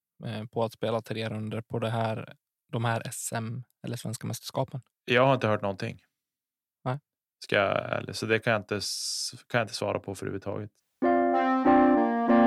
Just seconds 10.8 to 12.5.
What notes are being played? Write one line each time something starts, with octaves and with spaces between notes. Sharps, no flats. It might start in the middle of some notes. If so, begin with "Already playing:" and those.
C4 F4 D5 F5
C4
C4 D4 F4 D5 G5
A#3
A#3 C4 F4 D5 G5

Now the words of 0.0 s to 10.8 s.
eh, på att spela tre runder på det här, de här SM eller svenska mästerskapen? Jag har inte hört någonting. Ska jag, så det kan jag, inte, kan jag inte svara på för överhuvudtaget.